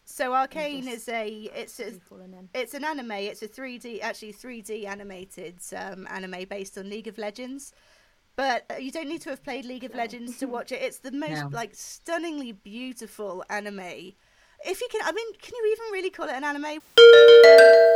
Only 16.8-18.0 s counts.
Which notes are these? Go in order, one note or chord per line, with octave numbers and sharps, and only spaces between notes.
A#4
D5
A#4
E5
G6
E5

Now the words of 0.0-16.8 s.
So arcane is a it's a Really in. it's an anime. It's a 3D, actually 3D animated um, anime based on League of Legends. But uh, you don't need to have played League of No. Legends to watch it. It's the most No. like stunningly beautiful anime. If you can, I mean, can you even really call it an anime?